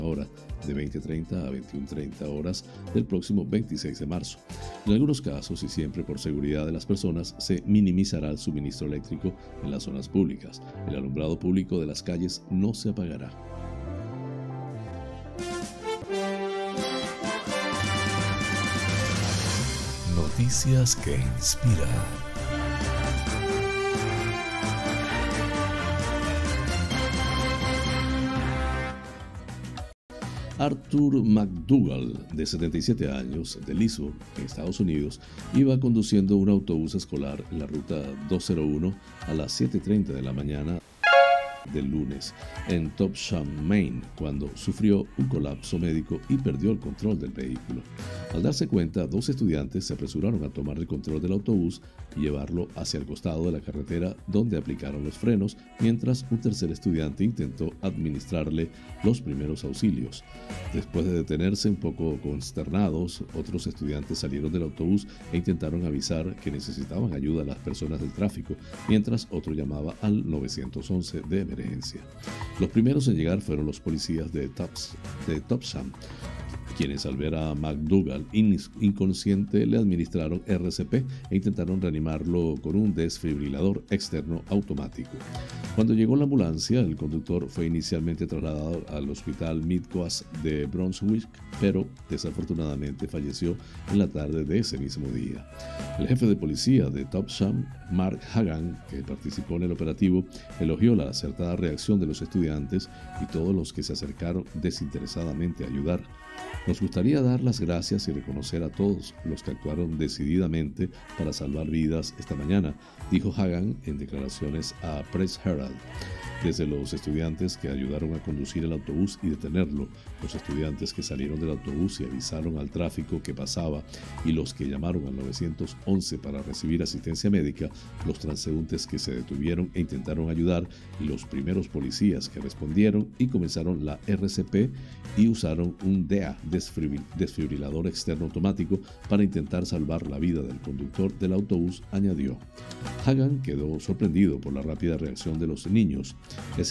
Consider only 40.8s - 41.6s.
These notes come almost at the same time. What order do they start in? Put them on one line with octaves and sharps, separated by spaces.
G#5 F5 F6 C#5